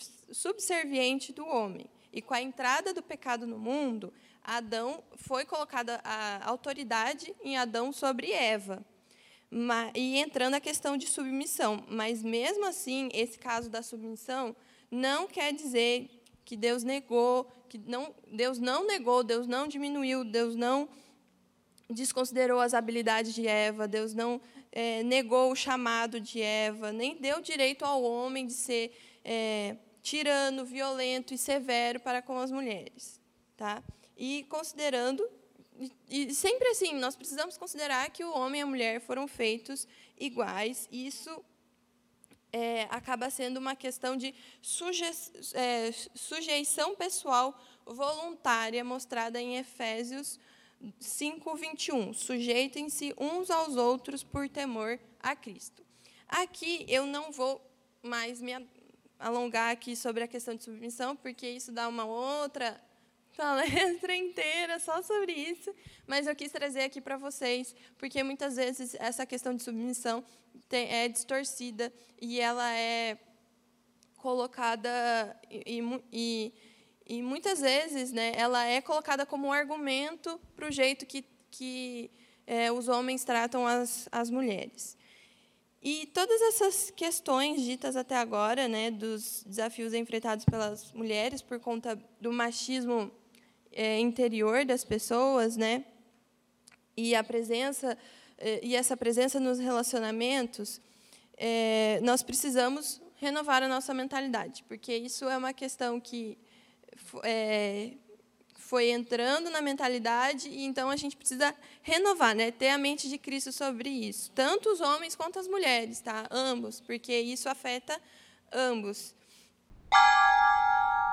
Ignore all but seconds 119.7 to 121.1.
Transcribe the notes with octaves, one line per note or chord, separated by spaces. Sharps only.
G5 G#5 A#5 D6 F6 G#6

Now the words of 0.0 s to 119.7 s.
subserviente do homem. E com a entrada do pecado no mundo, Adão foi colocada a autoridade em Adão sobre Eva. E entrando a questão de submissão. Mas, mesmo assim, esse caso da submissão não quer dizer que Deus negou, que não, Deus não negou, Deus não diminuiu, Deus não desconsiderou as habilidades de Eva, Deus não é, negou o chamado de Eva, nem deu direito ao homem de ser é, tirano, violento e severo para com as mulheres. Tá? E considerando, e sempre assim, nós precisamos considerar que o homem e a mulher foram feitos iguais, e isso é, acaba sendo uma questão de suje, é, sujeição pessoal voluntária mostrada em Efésios 5:21. Sujeitem-se uns aos outros por temor a Cristo. Aqui eu não vou mais me alongar aqui sobre a questão de submissão, porque isso dá uma outra palestra inteira só sobre isso, mas eu quis trazer aqui para vocês, porque muitas vezes essa questão de submissão é distorcida e ela é colocada e, e, e muitas vezes, né, ela é colocada como um argumento para o jeito que, que é, os homens tratam as, as mulheres. E todas essas questões ditas até agora, né, dos desafios enfrentados pelas mulheres por conta do machismo é, interior das pessoas, né, e a presença é, e essa presença nos relacionamentos, é, nós precisamos renovar a nossa mentalidade, porque isso é uma questão que é, foi entrando na mentalidade e então a gente precisa renovar, né? Ter a mente de Cristo sobre isso, tanto os homens quanto as mulheres, tá? Ambos, porque isso afeta ambos.